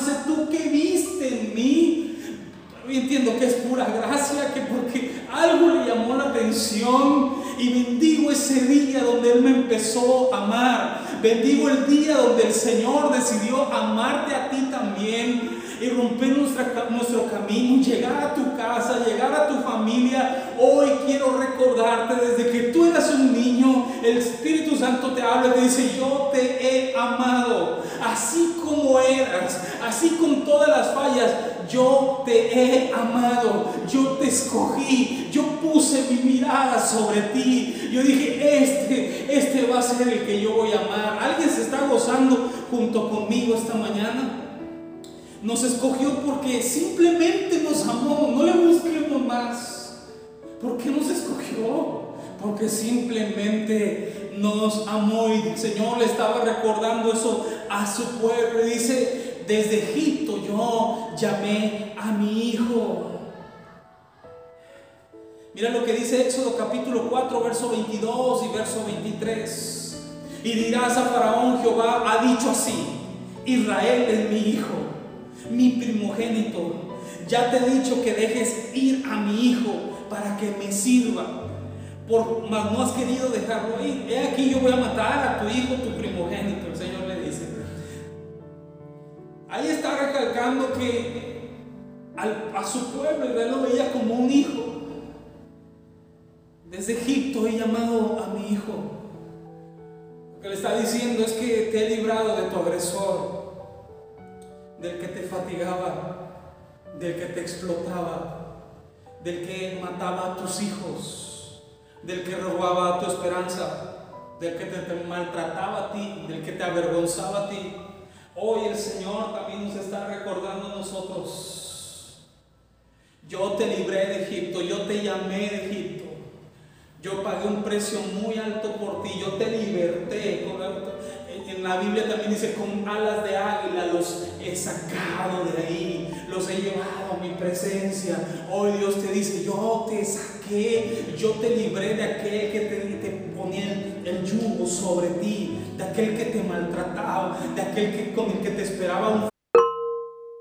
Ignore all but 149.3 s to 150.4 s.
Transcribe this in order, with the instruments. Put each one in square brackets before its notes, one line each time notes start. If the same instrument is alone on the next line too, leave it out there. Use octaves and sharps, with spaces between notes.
[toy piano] A#4 C6